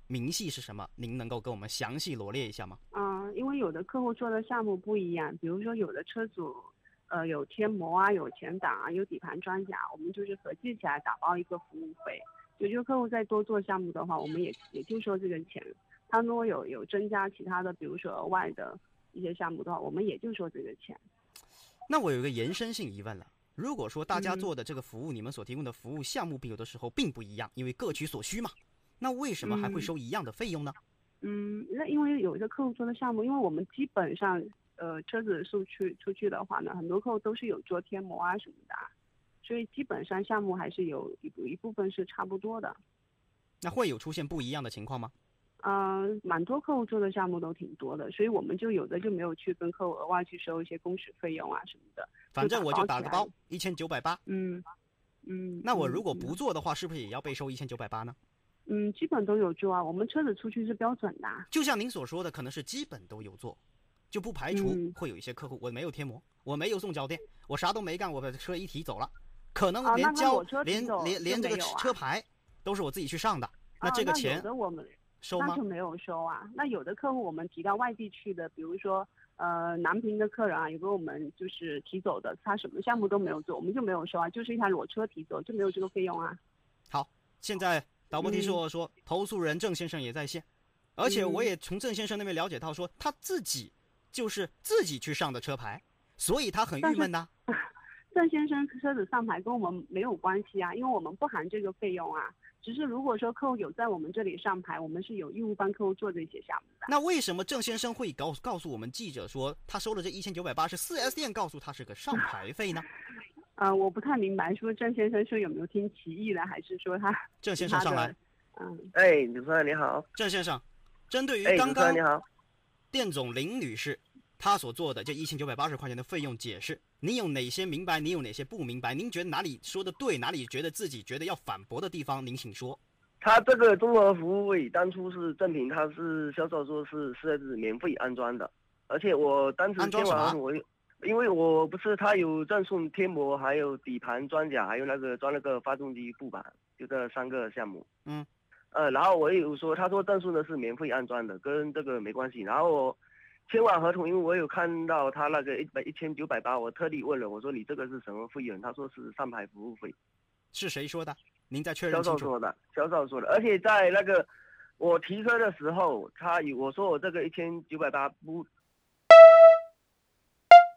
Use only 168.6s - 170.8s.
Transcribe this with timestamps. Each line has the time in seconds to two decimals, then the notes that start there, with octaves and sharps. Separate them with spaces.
169.10 E5
170.51 F5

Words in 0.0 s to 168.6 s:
明细是什么？您能够给我们详细罗列一下吗？嗯，因为有的客户做的项目不一样，比如说有的车主，呃，有贴膜啊，有前挡啊，有底盘装甲，我们就是合计起来打包一个服务费。有些客户再多做项目的话，我们也也就收这个钱。他如果有有增加其他的，比如说额外的一些项目的话，我们也就收这个钱。那我有一个延伸性疑问了，如果说大家做的这个服务，你们所提供的服务项目，有的时候并不一样，因为各取所需嘛，那为什么还会收一样的费用呢？嗯，那因为有一个客户做的项目，因为我们基本上，呃，车子出去出去的话呢，很多客户都是有做贴膜啊什么的，所以基本上项目还是有一一部分是差不多的。那会有出现不一样的情况吗？嗯，蛮多客户做的项目都挺多的，所以我们就有的就没有去跟客户额外去收一些工时费用啊什么的。反正我就打个包，一千九百八。嗯，嗯，那我如果不做的话，是不是也要被收一千九百八呢？嗯，基本都有做啊。我们车子出去是标准的。就像您所说的，可能是基本都有做，就不排除会有一些客户我没有贴膜，我没有送脚垫，我啥都没干，我把车一提走了，可能连胶、连连连这个车牌都是我自己去上的。那这个钱我们收吗？那就没有收啊。那有的客户我们提到外地去的，比如说呃南平的客人啊，有个我们就是提走的，他什么项目都没有做，我们就没有收啊，就是一台裸车提走就没有这个费用啊。好，现在。导播提示我说，投诉人郑先生也在线，而且我也从郑先生那边了解到，说他自己就是自己去上的车牌，所以他很郁闷呐。郑先生车子上牌跟我们没有关系啊，因为我们不含这个费用啊。只是如果说客户有在我们这里上牌，我们是有义务帮客户做这些项目的。那为什么郑先生会告告诉我们记者说，他收了这一千九百八十四 S 店告诉他是个上牌费呢？啊， 我不太明白，说郑先生说有没有听歧义的，还是说他 郑先生上来？嗯，哎，主持人你好，郑先生，针对于刚刚你好，店总林女士她所做的这一千九百八十块钱的费用解释，您有哪些明白？您有哪些不明白？您觉得哪里说的对？哪里觉得自己觉得要反驳的地方？您请说。他这个综合服务费当初是正品，他是销售说是四 S 免费安装的，而且我当时装完我。因为我不是他有赠送贴膜，还有底盘装甲，还有那个装那个发动机布板，就这三个项目。嗯，呃，然后我有说，他说赠送的是免费安装的，跟这个没关系。然后我签完合同，因为我有看到他那个一百一千九百八，我特地问了，我说你这个是什么费用？他说是上牌服务费。是谁说的？您再确认销售说的，销售说的。而且在那个我提车的时候，他有我说我这个一千九百八不。